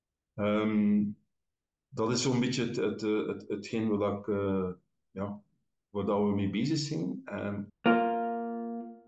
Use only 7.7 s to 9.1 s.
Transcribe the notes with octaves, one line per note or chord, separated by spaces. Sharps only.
A#3 F4